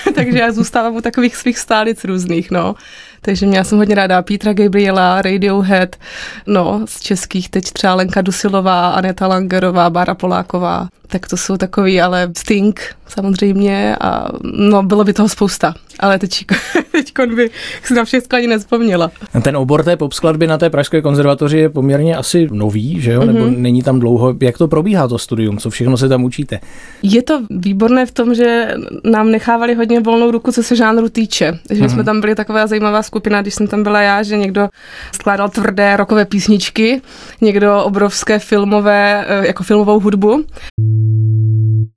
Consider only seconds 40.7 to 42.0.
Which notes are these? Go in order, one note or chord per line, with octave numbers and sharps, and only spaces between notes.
A2